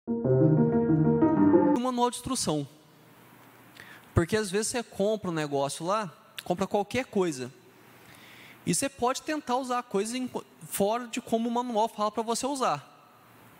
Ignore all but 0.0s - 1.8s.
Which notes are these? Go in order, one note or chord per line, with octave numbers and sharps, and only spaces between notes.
A#3
C3
D#3
A#3
A#3
D#3
A#3
D#4
G2
F3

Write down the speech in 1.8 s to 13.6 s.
uma manual de instrução. Porque às vezes você compra um negócio lá, compra qualquer coisa. E você pode tentar usar a coisa fora de como o manual fala para você usar.